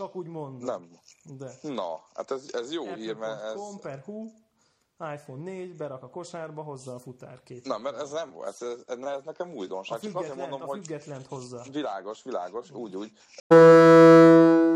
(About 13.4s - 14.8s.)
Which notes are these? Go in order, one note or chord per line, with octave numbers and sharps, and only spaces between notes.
E3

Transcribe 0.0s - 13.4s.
Csak úgy mondod. Nem. De. Na, hát ez, ez jó hír, mert ez... per hu, iPhone 4, berak a kosárba, hozza a futárkét. Na, mert ez nem ez, ez, ez, ez nekem újdonság. A független, mondom, a függetlent hozza. Világos, világos, úgy, úgy.